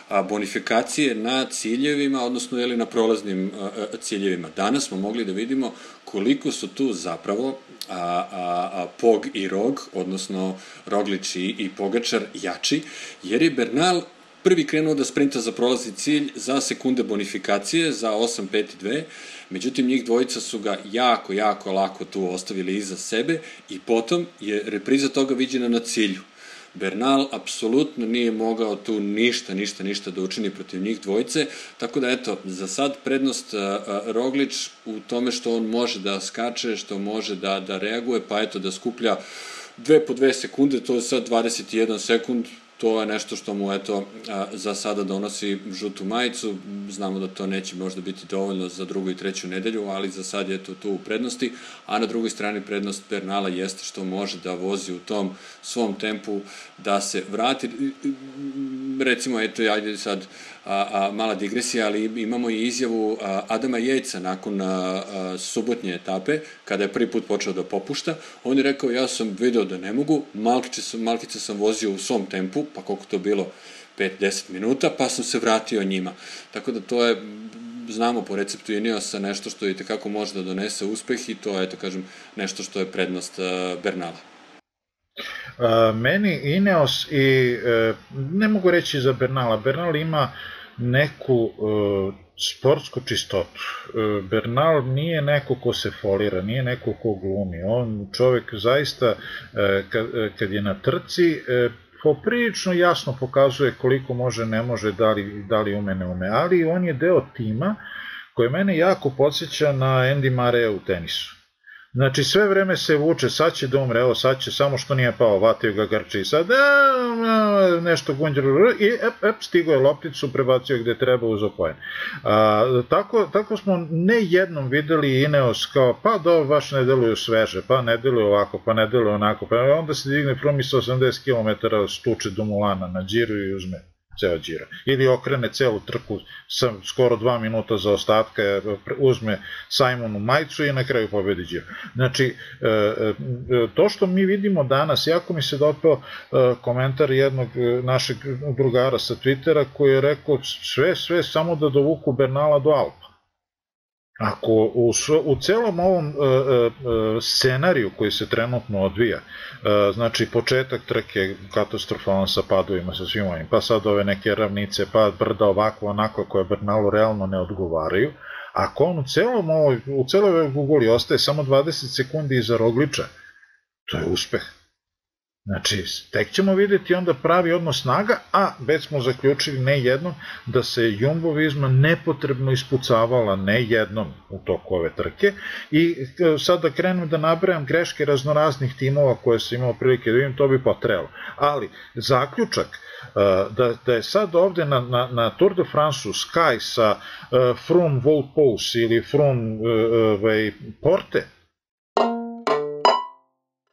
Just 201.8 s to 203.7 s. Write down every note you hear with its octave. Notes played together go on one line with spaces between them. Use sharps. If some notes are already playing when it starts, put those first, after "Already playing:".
A#3
D3
B5